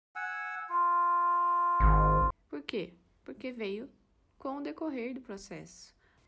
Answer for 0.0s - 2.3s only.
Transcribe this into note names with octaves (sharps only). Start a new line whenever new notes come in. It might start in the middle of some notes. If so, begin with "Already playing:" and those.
F#5 G#5 E6
F4
G#1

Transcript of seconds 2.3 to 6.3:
Por quê? Porque veio com o decorrer do processo.